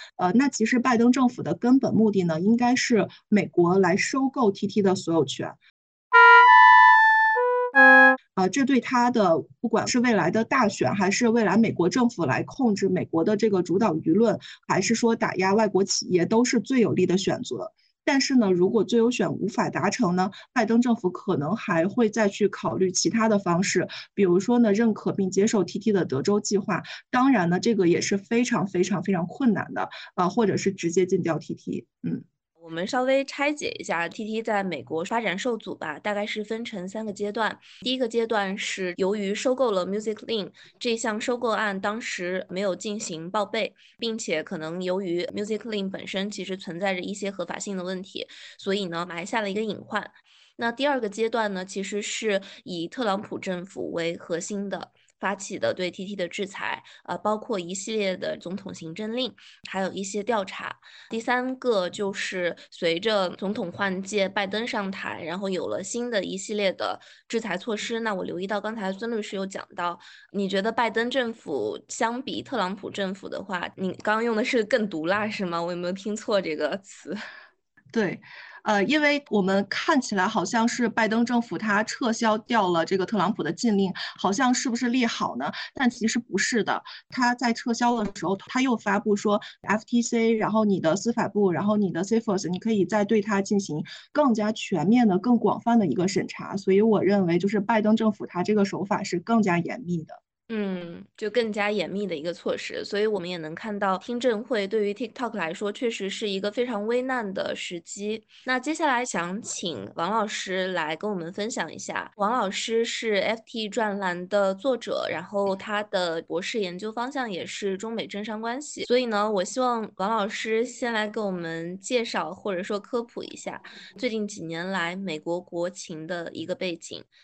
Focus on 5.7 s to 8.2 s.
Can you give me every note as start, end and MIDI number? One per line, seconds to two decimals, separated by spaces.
6.14 6.40 70
6.14 6.97 83
6.47 7.37 81
7.36 7.66 71
7.76 8.13 60
7.76 8.09 80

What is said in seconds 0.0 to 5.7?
呃，那其实拜登政府的根本目的呢，应该是美国来收购 TT 的所有权。